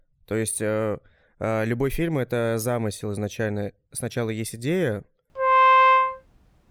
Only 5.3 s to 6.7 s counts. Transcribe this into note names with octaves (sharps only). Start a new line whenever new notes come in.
C5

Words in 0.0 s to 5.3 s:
То есть а, а, любой фильм— это замысел изначально. Сначала есть идея,